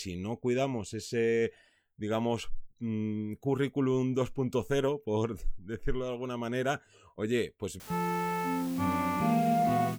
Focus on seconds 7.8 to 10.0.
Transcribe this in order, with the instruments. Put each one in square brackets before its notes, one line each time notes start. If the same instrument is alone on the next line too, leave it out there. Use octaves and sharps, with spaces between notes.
[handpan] F3 [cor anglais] A4
[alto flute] C4
[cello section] F#2 [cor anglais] D4
[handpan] E3 G#3 G4 [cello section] A#3 [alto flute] F5
[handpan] A#2 E4 [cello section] B3 [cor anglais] F#4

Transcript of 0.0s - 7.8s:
si no cuidamos ese, digamos, mm, currículum 2.0, por decirlo de alguna manera, oye, pues